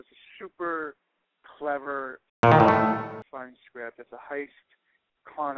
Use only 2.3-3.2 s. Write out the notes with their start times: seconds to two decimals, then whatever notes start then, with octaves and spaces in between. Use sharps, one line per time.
2.43 A#2
2.52 D#3
2.60 A2
2.68 A3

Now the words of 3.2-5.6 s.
fun script. It's a heist con